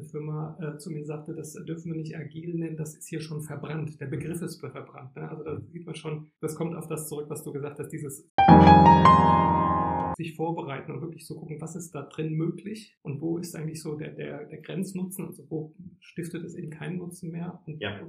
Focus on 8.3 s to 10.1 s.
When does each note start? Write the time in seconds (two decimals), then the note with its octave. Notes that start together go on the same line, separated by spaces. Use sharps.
8.38 G5
8.48 F2 D#3 G3 G#5
8.67 G#5
8.86 A#5
9.05 C6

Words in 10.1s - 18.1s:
sich vorbereiten und wirklich so gucken, was ist da drin möglich und wo ist eigentlich so der, der, der Grenznutzen, also wo stiftet es eben keinen Nutzen mehr und ja.